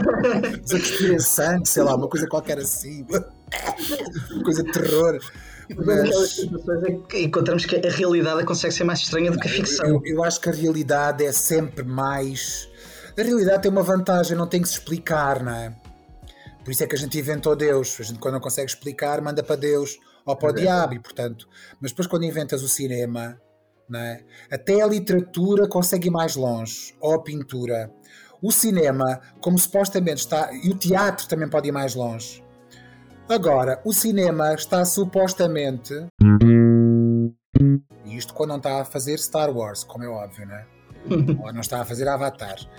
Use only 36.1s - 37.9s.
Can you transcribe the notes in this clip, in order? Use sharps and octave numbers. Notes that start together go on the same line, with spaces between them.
G#2
A#2
C3
C#3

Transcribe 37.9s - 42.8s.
e isto quando não está a fazer Star Wars, como é óbvio, né? ou não está a fazer Avatar,